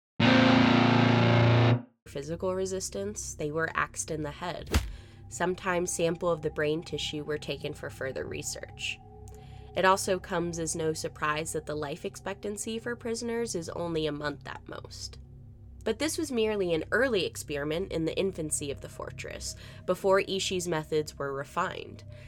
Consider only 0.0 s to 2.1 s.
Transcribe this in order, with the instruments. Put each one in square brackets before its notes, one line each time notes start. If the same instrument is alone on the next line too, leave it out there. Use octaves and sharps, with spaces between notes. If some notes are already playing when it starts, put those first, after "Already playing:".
[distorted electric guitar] A#2 C4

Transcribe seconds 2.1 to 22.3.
physical resistance, they were axed in the head. Sometimes sample of the brain tissue were taken for further research. It also comes as no surprise that the life expectancy for prisoners is only a month at most. But this was merely an early experiment in the infancy of the fortress, before Ishii's methods were refined.